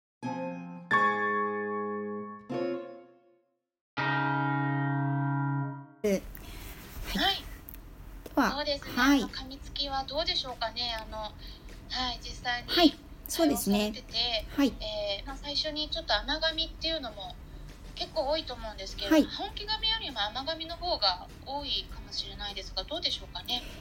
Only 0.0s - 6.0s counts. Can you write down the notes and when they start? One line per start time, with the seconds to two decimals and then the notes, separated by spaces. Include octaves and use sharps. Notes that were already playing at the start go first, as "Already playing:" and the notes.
0.23 F3 C4 G#5
0.91 G#2 G#3 G#4 C#6 G#6 A6
2.49 C4 F4 C#5
3.98 C#3 D#4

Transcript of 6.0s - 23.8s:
はい、はい。そうですね、はい、噛みつきはどうでしょうかね。あのはい実際に、はいそうですね。はい。えー、まあ最初にちょっと甘噛みっていうのも結構多いと思うんですけど、はい、本気噛みよりも甘噛みの方が多いかもしれないですがどうでしょうかね？